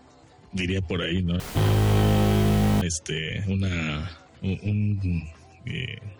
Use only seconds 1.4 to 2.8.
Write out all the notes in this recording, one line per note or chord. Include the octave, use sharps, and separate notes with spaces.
G#1